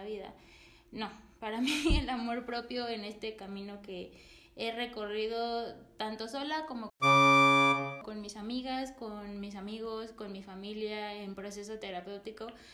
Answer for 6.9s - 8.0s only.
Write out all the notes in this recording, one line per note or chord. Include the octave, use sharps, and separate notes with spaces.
C#3 D6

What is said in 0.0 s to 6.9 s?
vida. No, para mí el amor propio en este camino que he recorrido tanto sola como